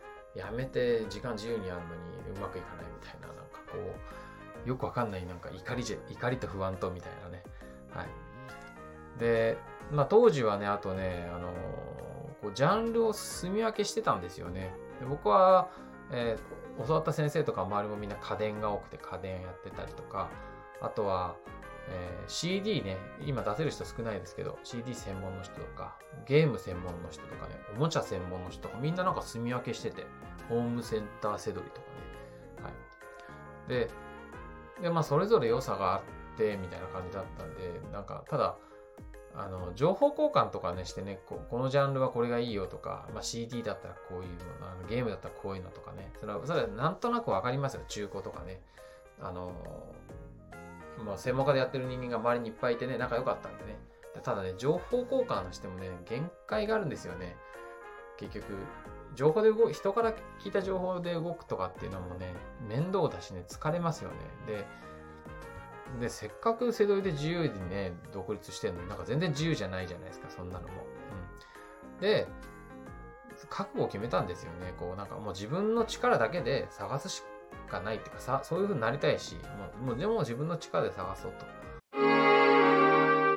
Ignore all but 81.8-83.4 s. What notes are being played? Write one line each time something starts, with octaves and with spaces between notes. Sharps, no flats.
D#3 A#3 C#4 G#4
G4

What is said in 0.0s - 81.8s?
やめて時間自由にやるのにうまくいかないみたいな、なんかこう、よくわかんないなんか怒りじゃ、怒りと不安とみたいなね。はい。で、まあ当時はね、あとね、あのこうジャンルを住み分けしてたんですよね。で僕は、えー教わった先生とか周りもみんな家電が多くて家電やってたりとか、あとは、えー CD ね、今出せる人少ないですけど、CD 専門の人とか、ゲーム専門の人とかね、おもちゃ専門の人とか、みんななんか住み分けしてて、ホームセンターセドリとかね。はい。で、で、まあそれぞれ良さがあって、みたいな感じだったんで、なんか、ただ、あの、情報交換とかね、してね、ここのジャンルはこれがいいよとか、まあ、CD だったらこういうの、あのゲームだったらこういうのとかね、それは、それはなんとなくわかりますよ、中古とかね。あの、まあ、専門家でやってる人間が周りにいっぱいいてね、仲良かったんでね。ただね、情報交換してもね、限界があるんですよね。結局、情報で動く、人から聞いた情報で動くとかっていうのもね、面倒だしね、疲れますよね。で、で、せっかくセドリで自由にね、独立してんのになんか全然自由じゃないじゃないですか、そんなのも。うん。で、覚悟を決めたんですよね。こう、なんかもう自分の力だけで探すしかないっていうか、さ、そういう風になりたいし、もう、もうでも自分の力で探そうと。